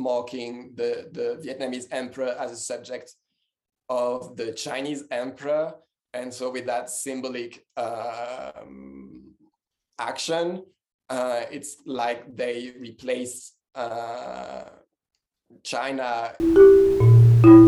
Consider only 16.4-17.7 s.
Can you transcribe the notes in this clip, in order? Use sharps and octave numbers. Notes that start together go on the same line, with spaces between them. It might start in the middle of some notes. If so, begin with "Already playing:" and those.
Already playing: E4
G4
A#2
E4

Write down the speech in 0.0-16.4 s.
marking the the Vietnamese emperor as a subject of the Chinese emperor, and so with that symbolic um, action, uh, it's like they replace uh, China